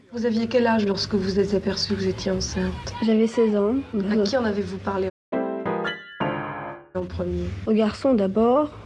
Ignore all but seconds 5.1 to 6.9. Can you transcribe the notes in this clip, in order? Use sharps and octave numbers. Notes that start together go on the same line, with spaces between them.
G3 A3 C4 E4 G4 C5
F3 G#3 G4 G#4 A#4 B4
F6 G#6 A6 B6 F#7
G#1 C#2 D3 C5 A5 F7